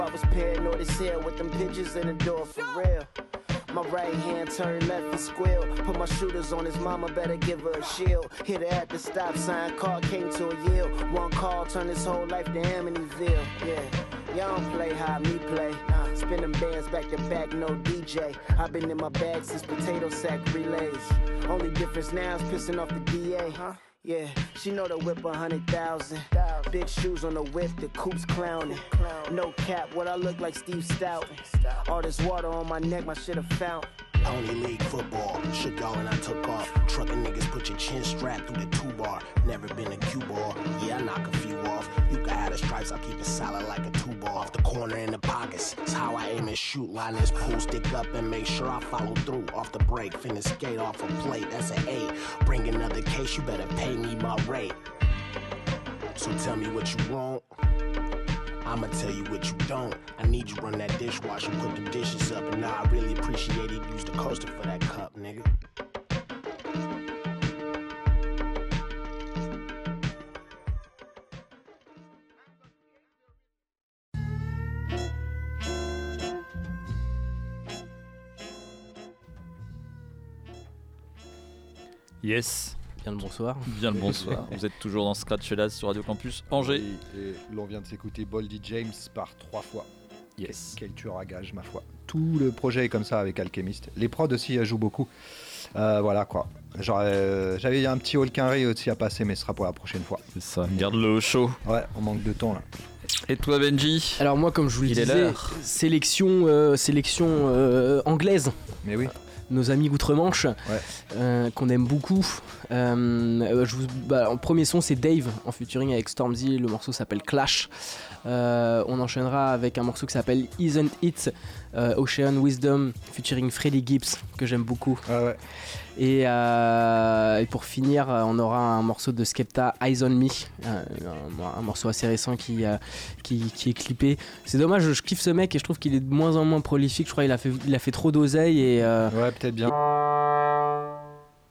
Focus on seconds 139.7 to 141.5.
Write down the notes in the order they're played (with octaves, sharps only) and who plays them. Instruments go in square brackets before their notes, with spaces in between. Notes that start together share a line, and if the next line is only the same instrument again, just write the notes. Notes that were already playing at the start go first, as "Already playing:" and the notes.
Already playing: [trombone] D3